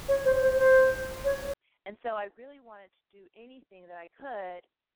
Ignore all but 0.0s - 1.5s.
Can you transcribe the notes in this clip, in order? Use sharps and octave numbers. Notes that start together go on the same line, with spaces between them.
C#5
C5
C5
C5
C#5